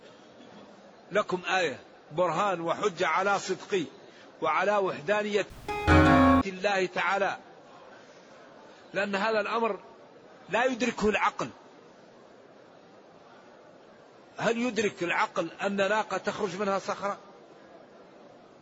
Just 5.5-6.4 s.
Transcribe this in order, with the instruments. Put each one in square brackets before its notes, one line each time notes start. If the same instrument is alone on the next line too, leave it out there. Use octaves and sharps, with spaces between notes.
[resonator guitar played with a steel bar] G#4
[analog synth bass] F2 [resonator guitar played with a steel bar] B2 D#3 G#3 [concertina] C#4 F#5 G#5 [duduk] D#4
[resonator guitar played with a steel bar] E2 A#3 [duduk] C4 [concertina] C#5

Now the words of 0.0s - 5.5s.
لكم آية. برهان وحجة على صدقي وعلى وحدانية